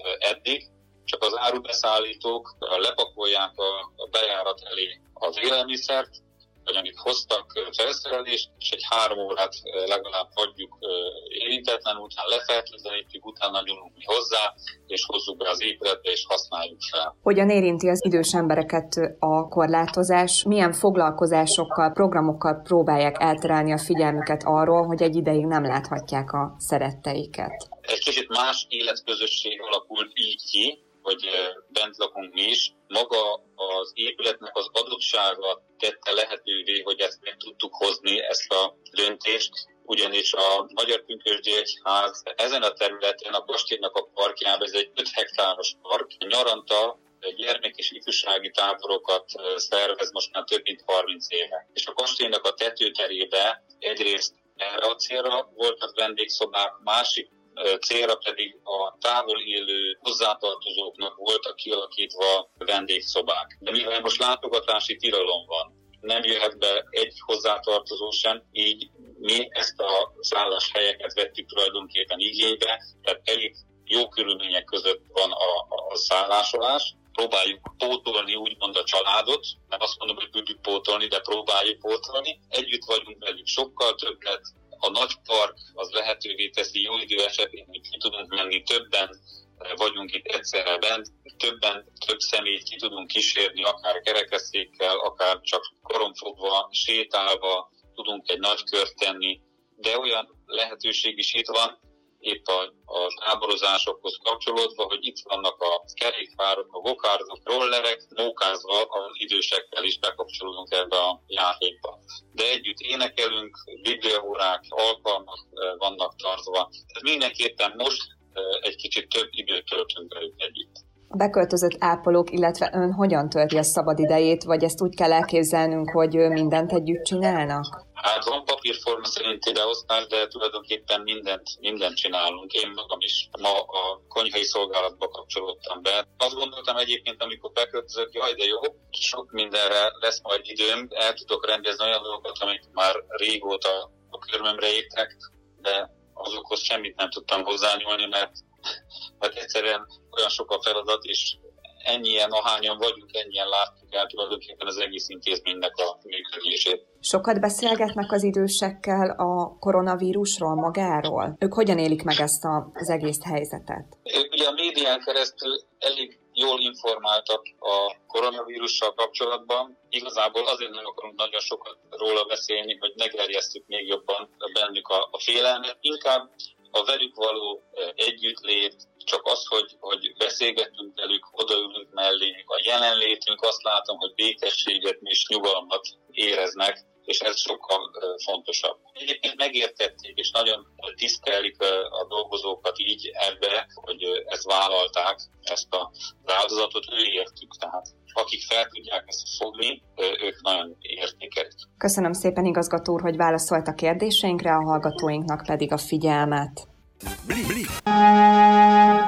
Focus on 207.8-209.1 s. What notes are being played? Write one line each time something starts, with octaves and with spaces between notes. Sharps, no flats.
G#3